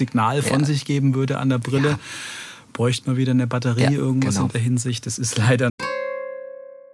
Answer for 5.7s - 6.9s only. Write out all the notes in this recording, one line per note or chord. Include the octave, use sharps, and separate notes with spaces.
C5 C#5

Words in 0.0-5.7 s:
Signal von ja. sich geben würde an der Brille, ja bräuchte man wieder eine Batterie, ja, irgendwas genau. in der Hinsicht. Das ist leider